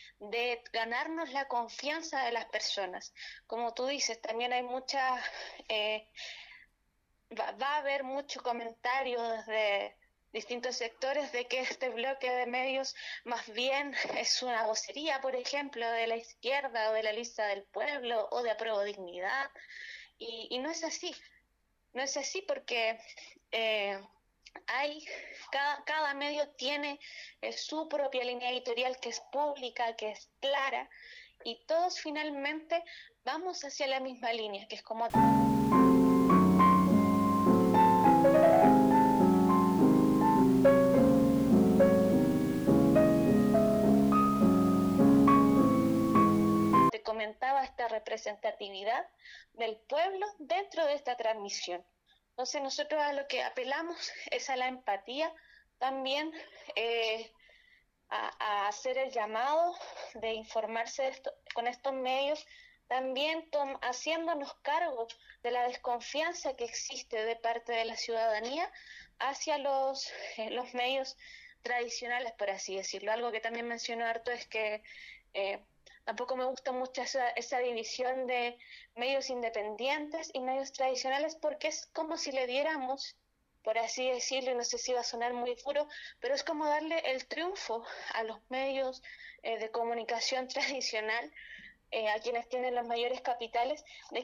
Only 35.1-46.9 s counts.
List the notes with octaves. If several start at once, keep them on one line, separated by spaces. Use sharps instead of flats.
D#2 C#3 G#3 A5
C2 C3 F#3 A3 C4 C6
F#2 D#3 F#3 A3 C#6
C6
G#2 F#3 C#4
A2 F#3 A3 C4
A5
C3 E3 C4 G#5
C#5
D#5
E5
F#5
C3 D#3 G#3 C4 G#5
A5
G#2 F#3 C#4
C6
C3 D#3 G#3 C4
A5
C2 C3 F#3
C#5
D#2 C#3 G#3 C#4 C5
G#2 F#3 A3 C4
C#5
E2 C3 D#3
D#2 C#3 E3 G#3 C#4
D#5
E2 C#3 G#3
E5
C#2 C#3 G#3
D#6
G#2 F#3 C#4
D#2 C#3 G#3 C#4
C#6
A2 E3 C4
G#2 E3 G#3 C#6
C3 E3 C6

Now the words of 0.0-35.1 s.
de ganarnos la confianza de las personas. Como tú dices, también hay mucha, eh, va, a haber mucho comentario desde distintos sectores de que este bloque de medios más bien es una vocería, por ejemplo, de la izquierda o de la lista del pueblo o de apruebo dignidad. Y, y no es así. No es así porque eh, hay, cada, cada medio tiene eh, su propia línea editorial que es pública, que es clara, y todos finalmente vamos hacia la misma línea, que es como